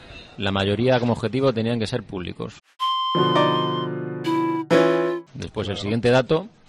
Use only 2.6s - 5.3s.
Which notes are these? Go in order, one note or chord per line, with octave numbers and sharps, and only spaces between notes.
C6
B2 D3 F3
D#4 D5
E4
E3 C#4 F4